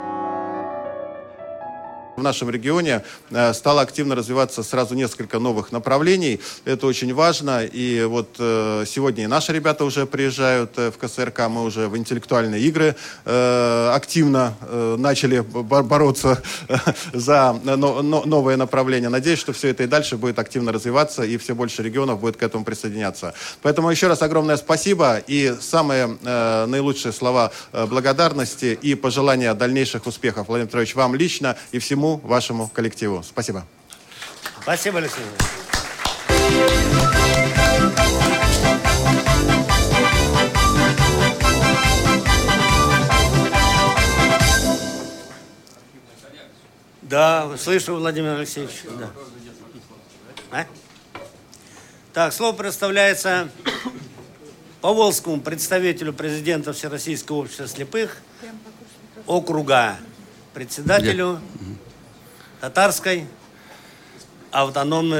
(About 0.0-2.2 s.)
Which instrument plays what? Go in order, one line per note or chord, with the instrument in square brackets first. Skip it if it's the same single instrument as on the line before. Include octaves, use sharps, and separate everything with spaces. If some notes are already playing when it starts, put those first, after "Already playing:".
Already playing: [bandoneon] G#2 F#3 C#4 F#4 [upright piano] D5
[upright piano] E5
D5
E5
D5
C#5
D5
E5
G#5
A5